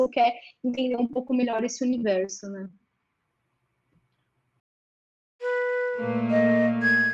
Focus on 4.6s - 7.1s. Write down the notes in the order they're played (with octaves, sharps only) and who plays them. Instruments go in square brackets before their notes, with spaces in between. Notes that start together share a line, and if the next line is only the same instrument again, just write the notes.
[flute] B4
[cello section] A#2 A3 A#3
[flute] D#5
G#6